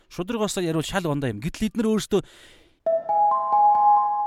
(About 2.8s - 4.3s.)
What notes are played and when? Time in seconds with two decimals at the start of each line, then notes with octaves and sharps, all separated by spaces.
2.86 E5
3.09 G#5
3.31 C6
3.53 G#5
3.75 G#5
3.97 C6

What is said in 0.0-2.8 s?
Шудрагаас яриул шал ондоо юм. Гэтэл эдгээр өөрөөсөө